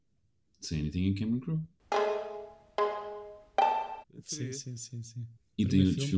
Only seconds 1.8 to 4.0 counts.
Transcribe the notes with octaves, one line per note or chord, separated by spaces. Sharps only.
G#3 A3 G#4
G#3
G5 A5